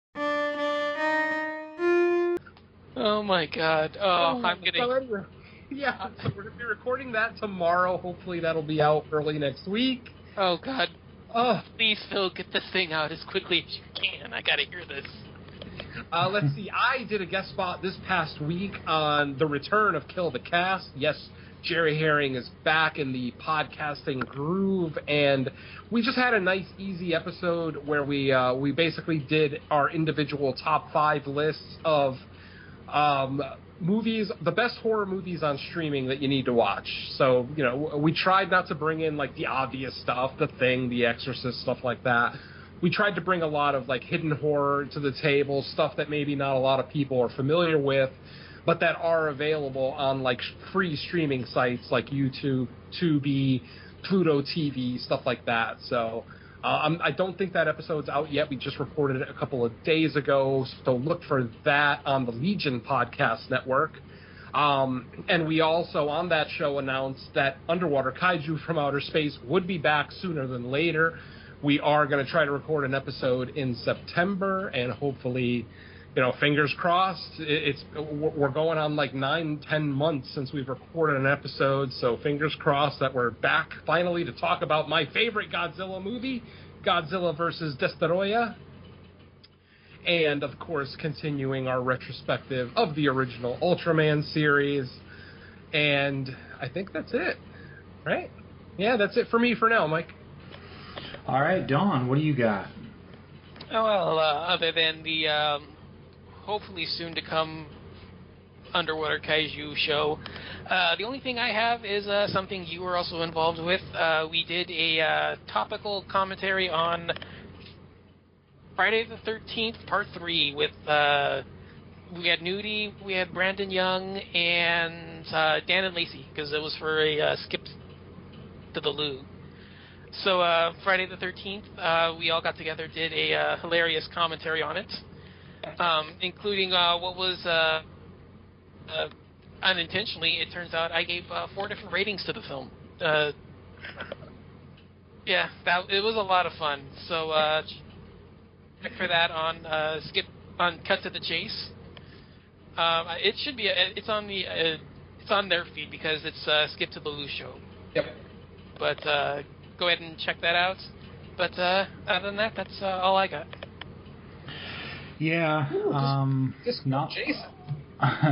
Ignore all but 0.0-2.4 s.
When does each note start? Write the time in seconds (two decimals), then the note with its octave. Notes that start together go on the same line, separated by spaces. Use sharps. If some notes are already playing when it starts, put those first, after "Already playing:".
0.17 D4
0.58 D4
0.99 D#4
1.79 F4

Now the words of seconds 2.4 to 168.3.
Oh my god! Oh, I'm So gonna. anyway, yeah, so we're gonna be recording that tomorrow. Hopefully, that'll be out early next week. Oh god! Oh, Please, Phil, get this thing out as quickly as you can. I gotta hear this. Uh, let's see. I did a guest spot this past week on the return of Kill the Cast. Yes, Jerry Herring is back in the podcasting groove, and we just had a nice, easy episode where we uh, we basically did our individual top five lists of um, movies, the best horror movies on streaming that you need to watch. So, you know, we tried not to bring in like the obvious stuff, The Thing, The Exorcist, stuff like that. We tried to bring a lot of like hidden horror to the table, stuff that maybe not a lot of people are familiar with, but that are available on like free streaming sites like YouTube, Tubi, Pluto TV, stuff like that. So, uh, I don't think that episode's out yet. We just recorded it a couple of days ago, so look for that on the Legion Podcast Network. Um, and we also, on that show, announced that Underwater Kaiju from Outer Space would be back sooner than later. We are going to try to record an episode in September, and hopefully, you know, fingers crossed. It's we're going on like nine, ten months since we've recorded an episode, so fingers crossed that we're back finally to talk about my favorite Godzilla movie, Godzilla versus Destoroyah, and of course continuing our retrospective of the original Ultraman series. And I think that's it, right? Yeah, that's it for me for now, Mike. All right, Don, what do you got? Oh well, uh, other than the um, hopefully soon to come underwater kaiju show, uh, the only thing I have is uh, something you were also involved with. Uh, we did a uh, topical commentary on Friday the Thirteenth Part Three with uh, we had Nudie, we had Brandon Young, and uh, Dan and Lacey because it was for a skip to the loo. So Friday the Thirteenth, uh, we all got together, did a hilarious commentary on it, um, including uh, what was uh, uh, unintentionally. It turns out I gave uh, four different ratings to the film. Uh, yeah, that it was a lot of fun. So uh, check for that on uh, skip on Cut to the Chase. Um, it should be. It's on the. Uh, it's on their feed because it's uh, Skip to the Lou show. Yep. But uh, go ahead and check that out. But uh, other than that, that's uh, all I got. Yeah, um, Just not Jason.